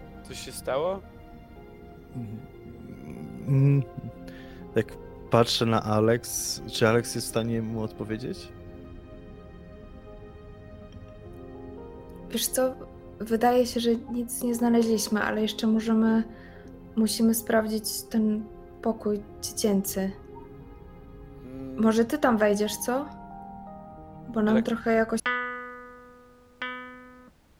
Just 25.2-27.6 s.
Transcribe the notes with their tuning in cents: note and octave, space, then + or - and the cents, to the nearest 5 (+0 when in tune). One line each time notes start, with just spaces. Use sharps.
B3 -5
B3 +25